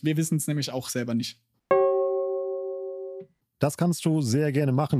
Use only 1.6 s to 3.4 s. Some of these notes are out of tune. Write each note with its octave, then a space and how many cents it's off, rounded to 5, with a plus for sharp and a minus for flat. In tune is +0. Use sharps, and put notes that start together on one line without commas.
G4 -35 C#5 -30